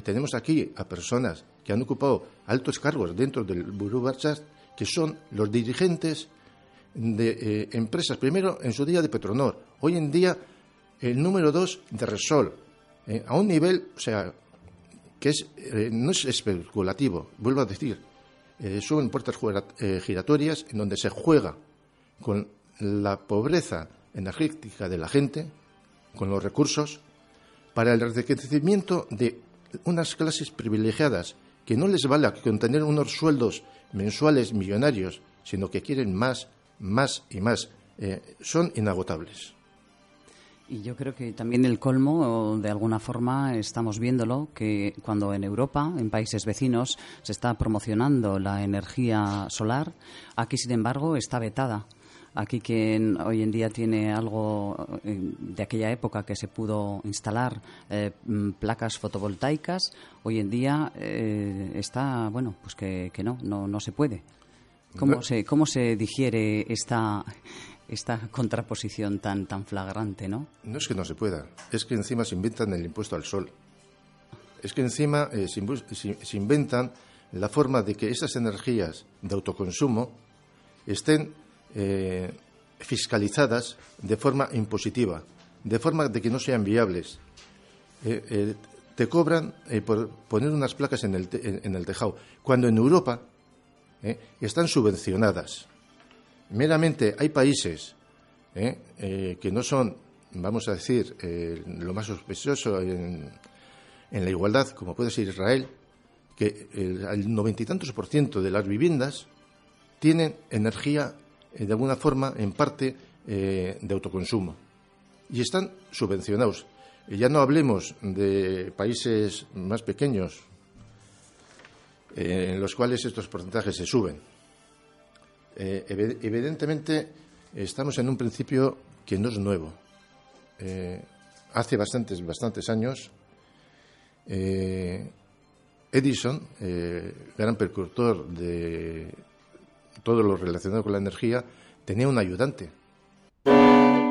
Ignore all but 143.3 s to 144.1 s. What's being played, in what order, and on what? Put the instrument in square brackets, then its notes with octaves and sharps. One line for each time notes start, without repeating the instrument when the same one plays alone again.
[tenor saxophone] C#3 [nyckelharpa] B3 D4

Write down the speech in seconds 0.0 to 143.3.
tenemos aquí a personas que han ocupado altos cargos dentro del Burú Barchas, que son los dirigentes de eh, empresas, primero en su día de Petronor, hoy en día el número dos de Resol, a un nivel, o sea, que es, eh, no es especulativo, vuelvo a decir, eh, son puertas eh, giratorias en donde se juega con la pobreza energética de la gente, con los recursos, para el enriquecimiento de unas clases privilegiadas que no les vale con tener unos sueldos mensuales millonarios, sino que quieren más, más y más. son inagotables. Y yo creo que también el colmo, de alguna forma, estamos viéndolo, que cuando en Europa, en países vecinos, se está promocionando la energía solar, aquí, sin embargo, está vetada. Aquí quien hoy en día tiene algo eh, de aquella época que se pudo instalar eh, mm, placas fotovoltaicas, hoy en día eh, está, bueno, pues que, que no, no, no se puede. ¿Cómo se, ¿Cómo se digiere esta, esta contraposición tan, tan flagrante, ¿no? No es que no se pueda, es que encima se inventan el impuesto al sol. Es que encima eh, se, inventan la forma de que esas energías de autoconsumo estén eh, fiscalizadas de forma impositiva, de forma de que no sean viables. Eh, te cobran por poner unas placas en el, en el tejado, cuando en Europa están subvencionadas meramente hay países ¿eh? Eh, que no son, vamos a decir, eh, lo más sospechoso en, la igualdad, como puede ser Israel, que el noventa y tantos por ciento de las viviendas tienen energía de alguna forma, en parte, de autoconsumo y están subvencionados. Ya no hablemos de países más pequeños en los cuales estos porcentajes se suben. Eh, evidentemente, estamos en un principio que no es nuevo. Eh, hace bastantes, bastantes años, eh, Edison, gran precursor de todo lo relacionado con la energía, tenía un ayudante,